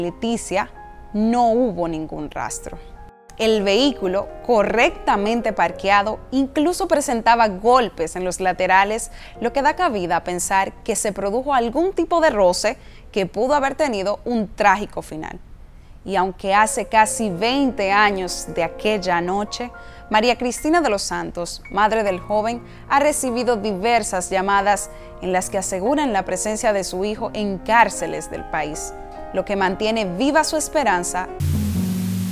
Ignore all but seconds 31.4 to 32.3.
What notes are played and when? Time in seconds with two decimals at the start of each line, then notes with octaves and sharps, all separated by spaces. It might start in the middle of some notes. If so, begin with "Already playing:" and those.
Already playing: F2 D3
31.53 G#3 B3
31.75 G#2 F#3 A#3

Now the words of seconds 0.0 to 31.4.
Leticia no hubo ningún rastro. El vehículo, correctamente parqueado, incluso presentaba golpes en los laterales, lo que da cabida a pensar que se produjo algún tipo de roce que pudo haber tenido un trágico final. Y aunque hace casi 20 años de aquella noche, María Cristina de los Santos, madre del joven, ha recibido diversas llamadas en las que aseguran la presencia de su hijo en cárceles del país, lo que mantiene viva su esperanza